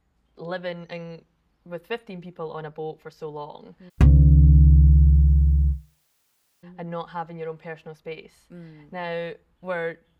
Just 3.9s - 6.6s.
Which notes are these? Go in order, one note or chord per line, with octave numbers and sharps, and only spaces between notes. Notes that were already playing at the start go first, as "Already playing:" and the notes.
C#2 D#3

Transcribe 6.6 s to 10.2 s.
and not having your own personal space. Now, we're